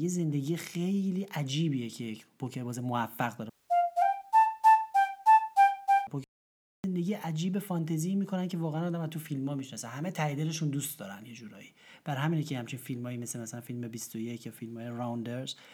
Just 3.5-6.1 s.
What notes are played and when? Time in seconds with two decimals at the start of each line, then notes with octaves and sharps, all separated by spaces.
3.70 F5
3.97 F5
4.02 G5
4.33 A5
4.64 A5
4.95 G5
5.26 A5
5.57 G5
5.88 G5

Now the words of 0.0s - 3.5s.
یه زندگی خیلی عجیبیه که یک پوکر باز موفق داره.